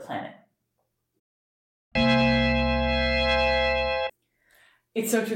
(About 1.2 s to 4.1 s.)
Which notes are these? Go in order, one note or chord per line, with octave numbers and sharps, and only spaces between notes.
C2 A#3 C5 E5 G#5